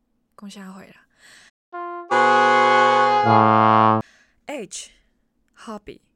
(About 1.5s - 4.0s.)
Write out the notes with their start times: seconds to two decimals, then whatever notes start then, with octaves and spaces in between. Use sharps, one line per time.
1.74 F4
2.12 B2 G#4 C5 C#6
3.26 A2 F5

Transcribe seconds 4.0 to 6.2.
H hobby